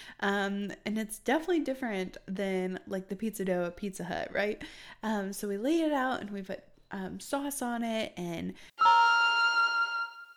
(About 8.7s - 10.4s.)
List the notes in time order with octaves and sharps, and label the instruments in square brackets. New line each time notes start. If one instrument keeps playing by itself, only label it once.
[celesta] A#5 E6 [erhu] F6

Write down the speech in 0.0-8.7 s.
Um, and it's definitely different than like the pizza dough at pizza hut right? Um, so we laid it out and we put um, sauce on it and